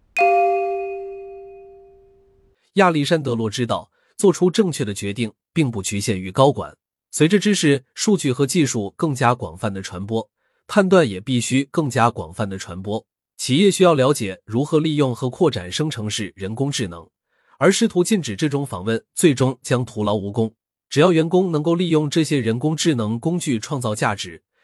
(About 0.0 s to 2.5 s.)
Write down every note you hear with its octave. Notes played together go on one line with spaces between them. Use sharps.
G4 F5 D#7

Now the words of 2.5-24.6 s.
亚历山德罗知道，做出正确的决定并不局限于高管。随着知识、数据和技术更加广泛的传播，判断也必须更加广泛的传播。企业需要了解如何利用和扩展生成式人工智能，而试图禁止这种访问，最终将徒劳无功。只要员工能够利用这些人工智能工具创造价值，